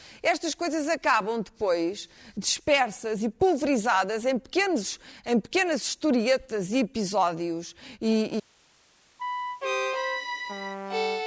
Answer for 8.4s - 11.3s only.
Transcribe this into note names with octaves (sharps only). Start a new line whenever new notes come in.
B5
G4 C5 D#6
B5 B6
G3
A4 F#5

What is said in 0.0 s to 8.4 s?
Estas coisas acabam depois dispersas e pulverizadas em, pequenos, em pequenas historietas e episódios e,